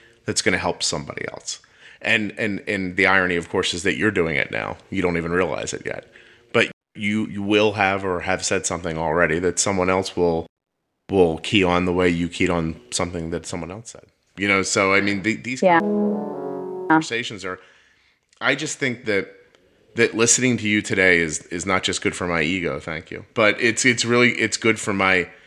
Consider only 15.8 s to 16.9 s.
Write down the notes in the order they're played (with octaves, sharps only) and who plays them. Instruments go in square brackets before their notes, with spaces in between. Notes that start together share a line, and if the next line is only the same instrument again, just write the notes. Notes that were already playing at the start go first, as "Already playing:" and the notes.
Already playing: [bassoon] E3 [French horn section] G#3
[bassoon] C#3
[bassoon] D3 [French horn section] F#3
[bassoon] C#3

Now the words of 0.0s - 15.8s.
that's going to help somebody else. And and and the irony, of course, is that you're doing it now. You don't even realize it yet, but you you will have or have said something already that someone else will will key on the way you keyed on something that someone else said. You know, so I mean, the, these yeah.